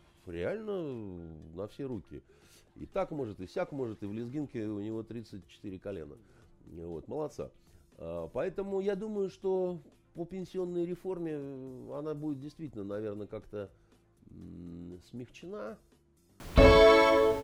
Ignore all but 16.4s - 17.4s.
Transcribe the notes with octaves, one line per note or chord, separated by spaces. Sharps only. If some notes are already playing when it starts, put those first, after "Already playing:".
C#4 E4 A4 C#5 E5 C#6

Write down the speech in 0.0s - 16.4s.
реально на все руки. И так может, и сяк может, и в лезгинке у него 34 колена. Вот, молодца. А, Поэтому я думаю, что по пенсионной реформе э, она будет действительно, наверное, как-то смягчена.